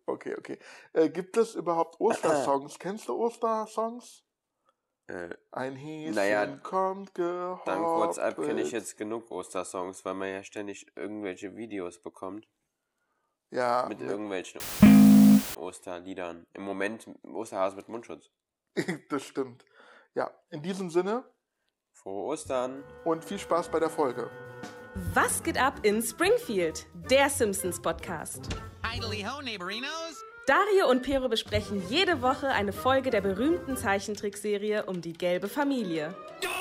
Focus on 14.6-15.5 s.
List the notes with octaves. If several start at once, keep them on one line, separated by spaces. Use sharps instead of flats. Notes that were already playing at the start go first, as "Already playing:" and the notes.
G#3 C4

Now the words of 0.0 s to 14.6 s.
okay, okay. Äh, gibt es überhaupt Ostersongs? Kennst du Ostersongs? Äh, Ein Häschen Naja, kommt gehoppelt. dank WhatsApp kenne ich jetzt genug Ostersongs, weil man ja ständig irgendwelche Videos bekommt Ja, mit irgendwelchen